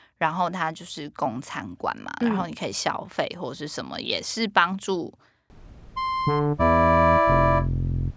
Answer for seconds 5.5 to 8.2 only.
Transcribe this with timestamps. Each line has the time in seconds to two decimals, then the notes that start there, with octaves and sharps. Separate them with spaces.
5.97 C6
6.27 D3
6.59 E2 E4 D5
7.28 F1